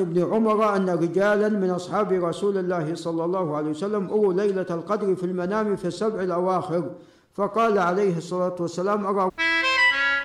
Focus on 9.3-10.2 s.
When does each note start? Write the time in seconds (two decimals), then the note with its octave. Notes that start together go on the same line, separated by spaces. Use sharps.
9.39 E4
9.63 C5
9.77 B5
9.92 C#4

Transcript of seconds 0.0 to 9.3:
ابن عمر أن رجالا من أصحاب رسول الله صلى الله عليه وسلم أروا ليلة القدر في المنام في السبع الأواخر. فقال عليه الصلاة والسلام أرى